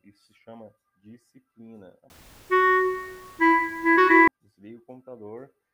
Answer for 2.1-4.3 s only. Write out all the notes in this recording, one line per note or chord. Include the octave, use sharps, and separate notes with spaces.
F#4
E4
E4
F#4
E4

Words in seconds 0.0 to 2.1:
Isso se chama disciplina.